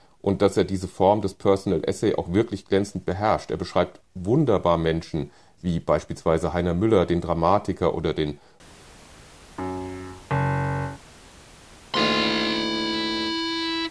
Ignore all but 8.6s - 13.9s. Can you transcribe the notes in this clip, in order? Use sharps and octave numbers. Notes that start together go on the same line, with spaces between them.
F#2
F#1
D2 A#2 D#3 E4 C6